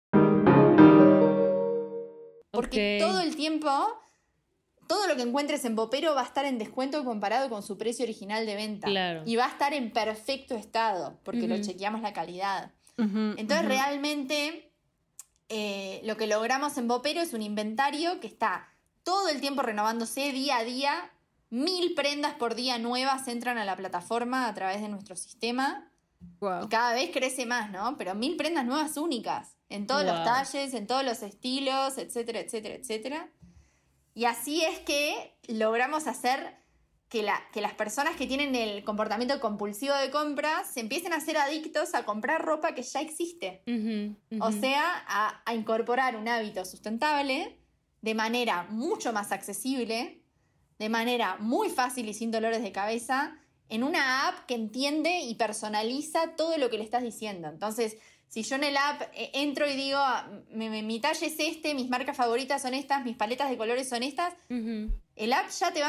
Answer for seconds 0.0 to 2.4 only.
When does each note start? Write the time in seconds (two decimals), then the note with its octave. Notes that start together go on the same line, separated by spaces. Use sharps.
0.13 D#3 G3 G#3
0.35 G#3
0.46 C#3 F3
0.57 D#4
0.78 D#3 G3 D#4
1.00 C#5
1.21 A#4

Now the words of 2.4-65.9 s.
Porque todo el tiempo, todo lo que encuentres en Bopero va a estar en descuento comparado con su precio original de venta. Claro. Y va a estar en perfecto estado, porque lo chequeamos la calidad. Entonces realmente eh, lo que logramos en Bopero es un inventario que está todo el tiempo renovándose día a día. Mil prendas por día nuevas entran a la plataforma a través de nuestro sistema. Y cada vez crece más, ¿no? Pero mil prendas nuevas únicas, en todos los talles, en todos los estilos, etcétera, etcétera, etcétera. Y así es que logramos hacer que, la, que las personas que tienen el comportamiento compulsivo de compra se empiecen a ser adictos a comprar ropa que ya existe. O sea, a, a incorporar un hábito sustentable de manera mucho más accesible, de manera muy fácil y sin dolores de cabeza, en una app que entiende y personaliza todo lo que le estás diciendo. Entonces, si yo en el app eh, entro y digo, ah, mi, talle es este, mis marcas favoritas son estas, mis paletas de colores son estas, el app ya te va